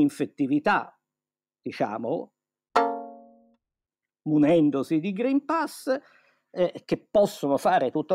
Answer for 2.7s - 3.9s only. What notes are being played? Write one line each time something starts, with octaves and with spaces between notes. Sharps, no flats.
A#3 C#4 A4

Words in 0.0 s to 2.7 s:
infettività diciamo,